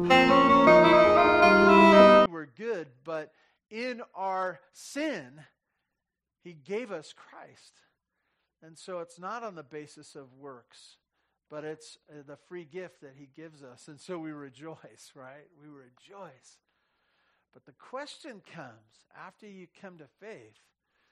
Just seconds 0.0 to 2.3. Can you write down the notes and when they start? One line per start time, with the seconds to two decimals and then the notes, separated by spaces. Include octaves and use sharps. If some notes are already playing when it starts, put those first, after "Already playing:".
Already playing: F3
0.10 A#3 C4
0.29 A#3 C#4
0.48 A#3 C#4
0.67 F3 D#4
0.84 F3 E4
0.93 D#4
1.05 G#4
1.17 F4
1.24 D#4
1.42 G3 F4
1.62 G3
1.68 E4
1.81 G3
1.93 D#4
1.99 B3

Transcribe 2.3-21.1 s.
were good, but in our sin, he gave us Christ. And so it's not on the basis of works, but it's uh, the free gift that he gives us. And so we rejoice, right? We rejoice. But the question comes after you come to faith